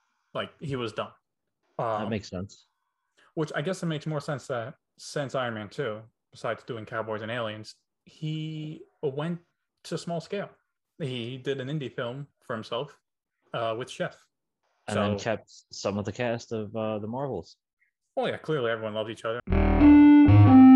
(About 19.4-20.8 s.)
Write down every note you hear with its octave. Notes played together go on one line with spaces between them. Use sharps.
D#1
D4
G#2
C4